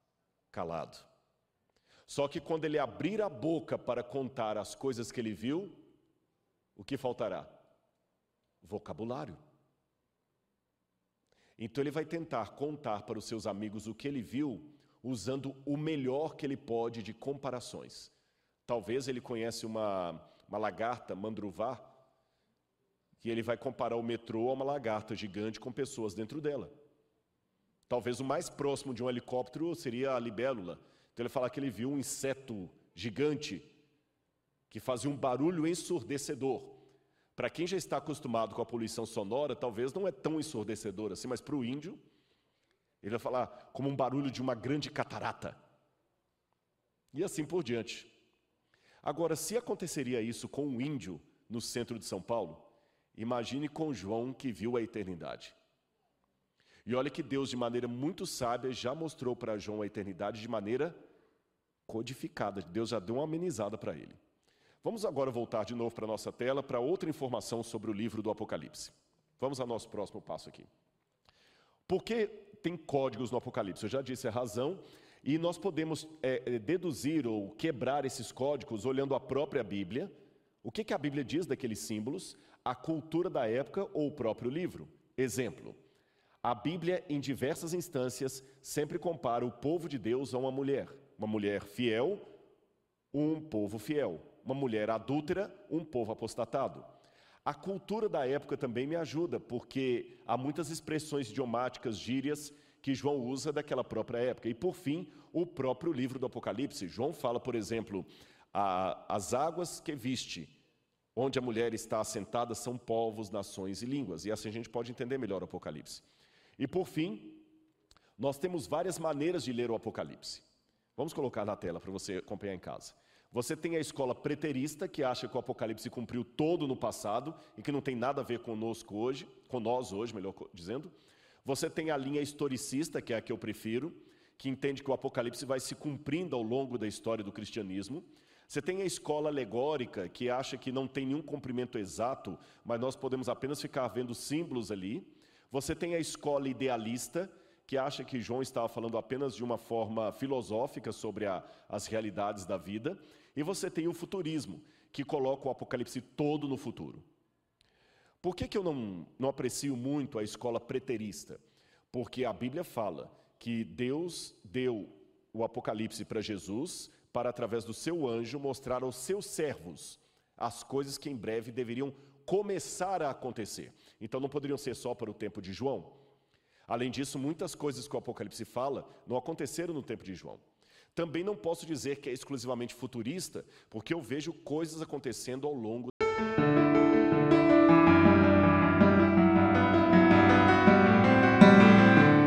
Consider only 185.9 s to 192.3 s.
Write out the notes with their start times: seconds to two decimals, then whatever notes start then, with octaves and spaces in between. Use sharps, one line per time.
186.01 A4
186.18 A3
186.38 D3
186.57 E4
186.75 A4
186.93 A3
187.12 D3
187.31 E4
187.49 D4
187.69 E3
187.87 F#2
188.05 G3
188.23 D4
188.43 E3
188.62 F#2
188.81 G3
188.99 E4
189.17 F#3
189.36 G2
189.55 B3
189.74 E4
189.93 F#3
190.11 G2
190.29 B3
190.48 F#4
190.67 G3
190.86 A2
191.04 C4
191.23 F#4
191.41 G3
191.60 A2
191.78 C4
191.97 D3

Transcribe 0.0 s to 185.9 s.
calado. Só que quando ele abrir a boca para contar as coisas que ele viu, o que faltará? Vocabulário. Então ele vai tentar contar para os seus amigos o que ele viu, usando o melhor que ele pode de comparações. Talvez ele conhece uma, uma lagarta, mandruvá, que ele vai comparar o metrô a uma lagarta gigante com pessoas dentro dela. Talvez o mais próximo de um helicóptero seria a libélula. Então ele fala que ele viu um inseto gigante que fazia um barulho ensurdecedor. Para quem já está acostumado com a poluição sonora, talvez não é tão ensurdecedor assim, mas para o índio, ele vai falar como um barulho de uma grande catarata. E assim por diante. Agora, se aconteceria isso com um índio no centro de São Paulo, imagine com João que viu a eternidade. E olha que Deus, de maneira muito sábia, já mostrou para João a eternidade de maneira codificada. Deus já deu uma amenizada para ele. Vamos agora voltar de novo para a nossa tela para outra informação sobre o livro do Apocalipse. Vamos ao nosso próximo passo aqui. Por que tem códigos no Apocalipse? Eu já disse a razão e nós podemos é, é, deduzir ou quebrar esses códigos olhando a própria Bíblia. O que, que a Bíblia diz daqueles símbolos, a cultura da época ou o próprio livro. Exemplo: a Bíblia, em diversas instâncias, sempre compara o povo de Deus a uma mulher, uma mulher fiel, um povo fiel. Uma mulher adúltera, um povo apostatado. A cultura da época também me ajuda, porque há muitas expressões idiomáticas, gírias, que João usa daquela própria época. E, por fim, o próprio livro do Apocalipse. João fala, por exemplo, as águas que viste, onde a mulher está assentada, são povos, nações e línguas. E assim a gente pode entender melhor o Apocalipse. E, por fim, nós temos várias maneiras de ler o Apocalipse. Vamos colocar na tela para você acompanhar em casa. Você tem a escola preterista, que acha que o Apocalipse cumpriu todo no passado e que não tem nada a ver conosco hoje, com nós hoje, melhor dizendo. Você tem a linha historicista, que é a que eu prefiro, que entende que o Apocalipse vai se cumprindo ao longo da história do cristianismo. Você tem a escola alegórica, que acha que não tem nenhum cumprimento exato, mas nós podemos apenas ficar vendo símbolos ali. Você tem a escola idealista, que acha que João estava falando apenas de uma forma filosófica sobre a, as realidades da vida. E você tem o futurismo, que coloca o Apocalipse todo no futuro. Por que, que eu não, não aprecio muito a escola preterista? Porque a Bíblia fala que Deus deu o Apocalipse para Jesus para, através do seu anjo, mostrar aos seus servos as coisas que em breve deveriam começar a acontecer. Então não poderiam ser só para o tempo de João. Além disso, muitas coisas que o Apocalipse fala não aconteceram no tempo de João. Também não posso dizer que é exclusivamente futurista, porque eu vejo coisas acontecendo ao longo